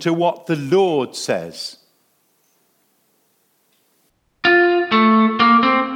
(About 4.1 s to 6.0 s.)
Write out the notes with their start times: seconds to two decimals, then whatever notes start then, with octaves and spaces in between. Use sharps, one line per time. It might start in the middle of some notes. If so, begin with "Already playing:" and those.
4.45 F4
4.92 A3
5.40 A#3
5.63 C4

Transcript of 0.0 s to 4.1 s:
to what the Lord says.